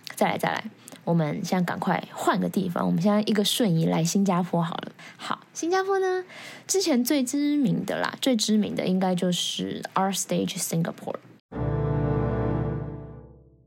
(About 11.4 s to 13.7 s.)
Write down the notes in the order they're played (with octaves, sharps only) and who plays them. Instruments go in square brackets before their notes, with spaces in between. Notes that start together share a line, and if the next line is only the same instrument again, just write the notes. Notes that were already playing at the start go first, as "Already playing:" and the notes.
[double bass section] C2 A#2 D3 E3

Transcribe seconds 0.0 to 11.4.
再来再来。我们现在赶快换个地方，我们现在一个瞬移来新加坡好了。好，新加坡呢，之前最知名的啦，最知名的应该就是 Art Stage Singapore，